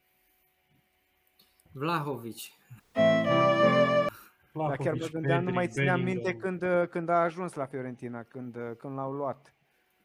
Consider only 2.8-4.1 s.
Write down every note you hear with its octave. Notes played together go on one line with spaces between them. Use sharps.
A2 E3 A3 C4 E5
C3 E3 G3 D5
C3 F3 A3 C4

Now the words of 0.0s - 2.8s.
Vlahovic.